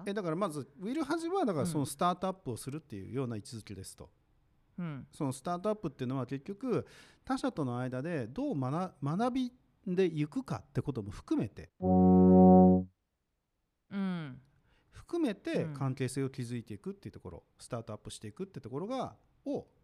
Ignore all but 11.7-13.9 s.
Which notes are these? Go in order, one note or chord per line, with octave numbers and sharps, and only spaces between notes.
F#2 F#3